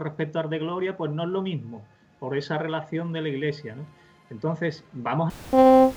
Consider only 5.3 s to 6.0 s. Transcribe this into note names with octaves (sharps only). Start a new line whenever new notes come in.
C4